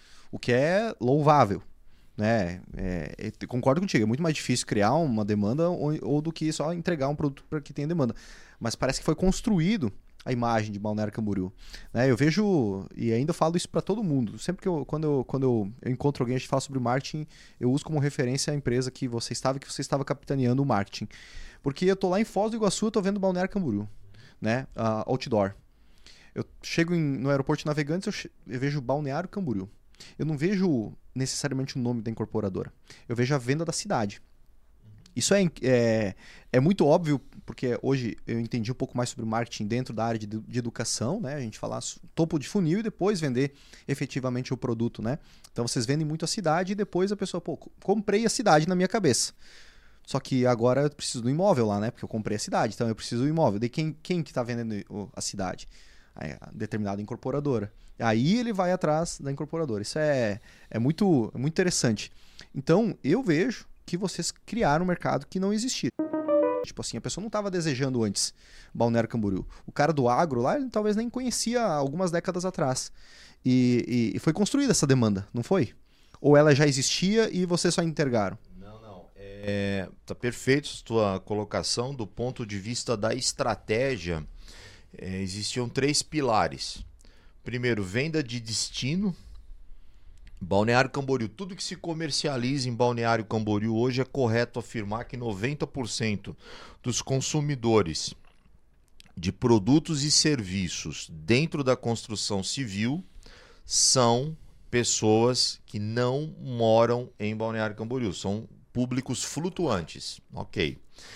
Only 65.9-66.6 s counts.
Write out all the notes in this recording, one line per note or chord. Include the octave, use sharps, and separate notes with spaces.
D#4
D#4
D5
B4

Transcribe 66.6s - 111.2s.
Tipo assim, a pessoa não estava desejando antes Balneário Camboriú. O cara do agro lá, ele talvez nem conhecia algumas décadas atrás. E, e, e foi construída essa demanda, não foi? Ou ela já existia e vocês só intergaram? Não, não. É, tá perfeito a tua colocação do ponto de vista da estratégia. É, existiam três pilares. Primeiro, venda de destino Balneário Camboriú, tudo que se comercializa em Balneário Camboriú hoje é correto afirmar que 90% dos consumidores de produtos e serviços dentro da construção civil são pessoas que não moram em Balneário Camboriú, são públicos flutuantes, ok?